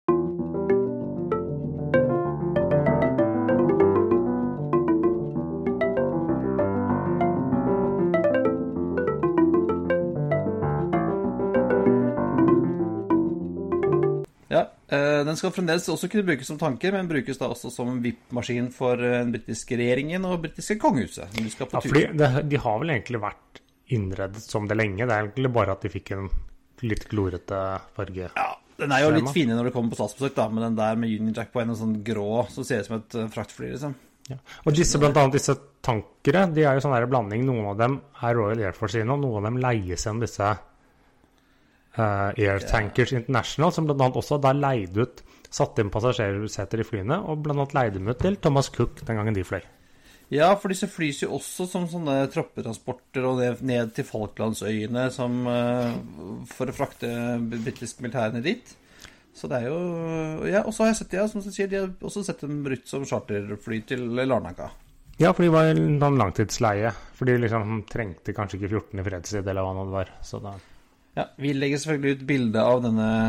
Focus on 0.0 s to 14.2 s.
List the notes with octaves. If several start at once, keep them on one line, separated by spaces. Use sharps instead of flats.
E2 F4
F3
E2
G3
B2 G4
D4
G1
F3
F1 A4
D3
E1
D3
B2 C5
F4
D2
F3
F1 D5
D3 D5
E1 E5
C3 E5
A2 D5
B3
G1 C5
F4
E3
G4
G2 G4
A3 F4
B1 F4
B3
G1
D3
E2 F4
A3 E4
A1 F4
D3
E2
G3
B1 G4
G3 E5
G1 C5
E3
C2
G3
G2 D5
B3
G1
F3
G1 F5
C3
B1
G3
G1
F3
A2 E5
D5
C4 C5
E2 A4
A3
F2
G3
B4
D2 A4
E3 F4
F2 E4
A3 F4
F2 A4
F3
C5
G1
D3
G2 E5
A3
D2
F3
A1 F5
G3
B1
G3
B1 C5
G3 B4
B2 G4
D4
G1
C3
E4
A1 F4
F3
A2
G3
G1 E4
F3
F2
G3
F1 F4
G4
D3
F4
G4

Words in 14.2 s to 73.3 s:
Ja, eh, Den skal fremdeles også kunne brukes som tanke, men brukes da også som VIP-maskin for eh, den britiske regjeringen og britiske kongehuset. De Ja, fordi det, De har vel egentlig vært innredet som det lenge. Det er egentlig bare at de fikk en litt glorete farge. Ja, Den er jo litt fin finere når du kommer på statsbesøk, da, med den der med Union Jack på en sånn grå som ser ut som et fraktfly, liksom. Ja. Og disse, blant annet disse tankere, de er jo sånn der blanding. Noen av dem er Royal Air Force sine, og noen av dem leies gjennom disse uh, Air Tankers International, som blant annet også da leide ut Satte inn passasjerseter i flyene, og blant annet leide dem ut til Thomas Cook den gangen de fløy. Ja, for disse flys jo også som sånne troppetransporter og ned, ned til Falklandsøyene som, uh, for å frakte britisk militærene dit. Så det er jo Ja, og så har jeg sett, ja, som du sier, de har også sett dem brukt som charterfly til Larnaca. Ja, for de var en sånn langtidsleie. For de liksom trengte kanskje ikke 14 i fredstid, eller hva det var. Så da Ja, Vi legger selvfølgelig ut bilde av denne